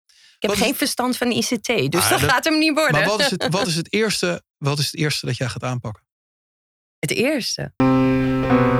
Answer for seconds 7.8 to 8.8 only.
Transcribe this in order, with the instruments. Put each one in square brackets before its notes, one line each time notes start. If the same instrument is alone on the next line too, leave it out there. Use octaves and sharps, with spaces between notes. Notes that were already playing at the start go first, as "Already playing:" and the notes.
Already playing: [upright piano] C3 C4
C4
B2 B3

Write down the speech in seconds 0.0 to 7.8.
ik heb Wat is- geen verstand van ICT, dus Ah, dat, dat- gaat hem niet worden. Maar wat is, het, wat, is het eerste, wat is het eerste dat jij gaat aanpakken? Het eerste.